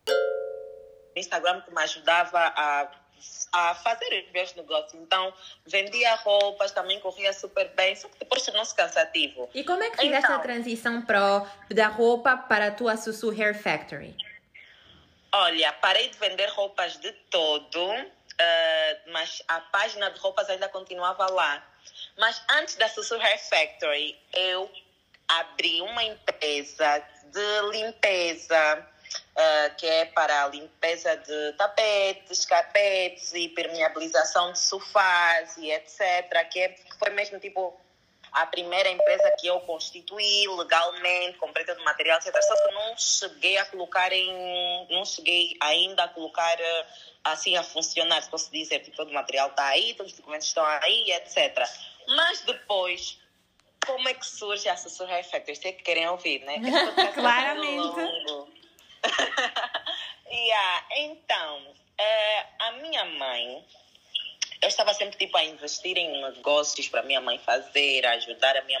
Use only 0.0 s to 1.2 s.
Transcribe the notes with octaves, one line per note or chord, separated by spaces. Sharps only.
A4 A#4 C5 C#5 F5 F6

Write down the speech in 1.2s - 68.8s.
Instagram que me ajudava a a fazer os meus negócios. Então, vendia roupas, também corria super bem, só que depois tornou-se cansativo. E como é que fizeste então, a transição pro, da roupa para a tua Sussu Hair Factory? Olha, parei de vender roupas de todo, uh, mas a página de roupas ainda continuava lá. Mas antes da Sussu Hair Factory, eu abri uma empresa de limpeza uh, que é para a limpeza de tapetes, carpetes e permeabilização de sofás e etc. Que, é, que foi mesmo tipo a primeira empresa que eu constituí legalmente, comprei todo o material, etc. Só que não cheguei a colocar em. não cheguei ainda a colocar eh, assim a funcionar, se posso dizer, que todo o material está aí, todos os documentos estão aí, etc. Mas depois como é que surge a Assessor Hair Factory? Sei que querem ouvir, né? Claramente. Yeah, então, uh, a minha mãe, eu estava sempre tipo a investir em negócios para minha mãe fazer, ajudar a minha